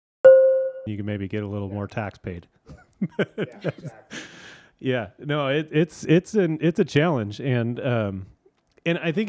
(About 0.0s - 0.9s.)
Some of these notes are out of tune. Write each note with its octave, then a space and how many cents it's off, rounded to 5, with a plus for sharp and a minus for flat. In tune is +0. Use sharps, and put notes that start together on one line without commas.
C5 +15